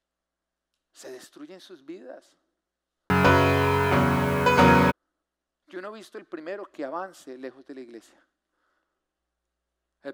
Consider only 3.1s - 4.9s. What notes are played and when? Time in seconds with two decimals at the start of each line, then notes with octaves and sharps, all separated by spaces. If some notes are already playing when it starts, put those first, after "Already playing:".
Already playing: F#2 C#3 F#3
3.24 F#2 C#3 F#3 B4
3.91 E2 C#3 F#3
4.46 B4
4.57 E2 C#3 F#3 A#4